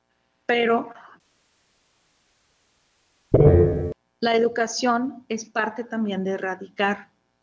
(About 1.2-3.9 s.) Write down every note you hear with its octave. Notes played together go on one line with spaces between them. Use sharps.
B2
D3
F2